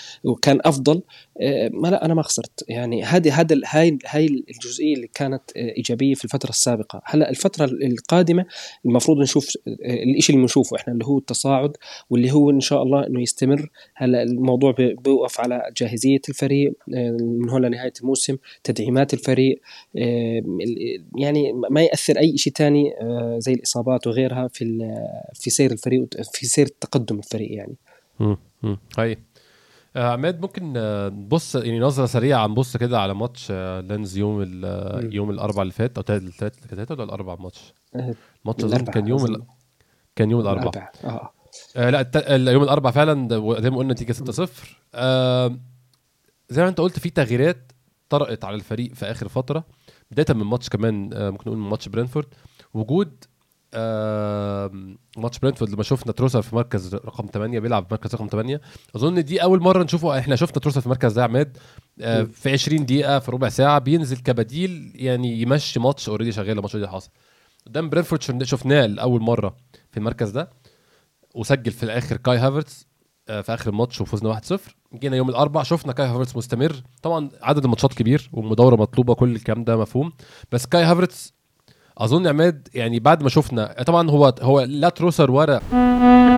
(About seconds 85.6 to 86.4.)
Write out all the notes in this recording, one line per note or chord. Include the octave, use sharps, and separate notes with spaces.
B3
B3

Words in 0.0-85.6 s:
وكان أفضل. آه، ما لا أنا ما خسرت. يعني هذه هذا هاي هاي الجزئية اللي كانت إيجابية في الفترة السابقة. هلا الفترة القادمة المفروض نشوف الشيء اللي بنشوفه إحنا اللي هو التصاعد واللي هو إن شاء الله إنه يستمر. هلا الموضوع بيوقف على جاهزية الفريق من هون لنهاية الموسم تدعيمات الفريق يعني ما يأثر أي شيء ثاني زي الإصابات وغيرها في في سير الفريق في سير تقدم الفريق يعني. امم هاي آه، عماد ممكن آه، نبص يعني نظرة سريعة نبص كده على ماتش آه، لانس يوم يوم الأربعاء اللي فات أو ثلاث ولا الاربع ماتش؟ ماتش كان يوم ال... كان يوم الأربعاء. آه. لا الت... يوم الأربعاء فعلا زي ما قلنا نتيجة 6-0 آه زي ما انت قلت في تغييرات طرأت على الفريق في آخر فترة بداية من ماتش كمان آه ممكن نقول من ماتش برينتفورد. وجود ماتش برينتفورد لما شفنا تروسارد في مركز رقم 8 بيلعب في مركز رقم 8 أظن دي أول مرة نشوفه إحنا شفنا تروسارد في المركز ده يا عماد آه في 20 دقيقة في ربع ساعة بينزل كبديل يعني يمشي ماتش already شغال الماتش ده حاصل قدام برينتفورد شفناه لأول مرة في المركز ده وسجل في الآخر كاي هافرتس آه في آخر الماتش وفزنا 1-0 جينا يوم الاربعاء شفنا كاي هافرتس مستمر. طبعا عدد الماتشات كبير والمداورة مطلوبة كل الكلام ده مفهوم. بس كاي هافرتس أظن عماد يعني بعد ما شفنا طبعا هو هو لا تروسارد